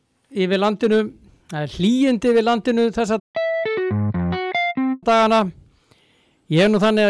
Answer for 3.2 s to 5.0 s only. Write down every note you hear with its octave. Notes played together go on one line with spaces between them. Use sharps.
E5
A4
F#4
G#2
F2
F#4
F5
C4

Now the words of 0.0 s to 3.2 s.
yfir landinu, það er hlýjindi yfir landinu þessa